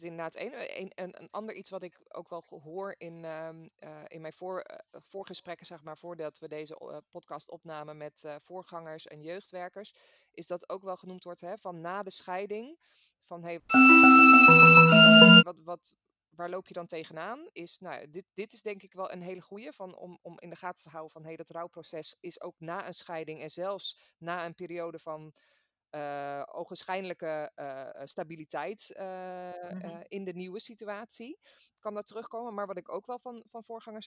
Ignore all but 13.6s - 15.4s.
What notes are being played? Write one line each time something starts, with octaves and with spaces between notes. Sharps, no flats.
C4 E6
E4
C4
C4
B3
E3
E3
E3
A3 F6
A3
F3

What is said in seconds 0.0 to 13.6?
inderdaad een, een, een, ander iets wat ik ook wel hoor in, ehm, eh, in mijn voor, voorgesprekken, zeg maar, voordat we deze podcast opnamen met voorgangers en jeugdwerkers, is dat ook wel genoemd wordt hè, van na de scheiding, van hey,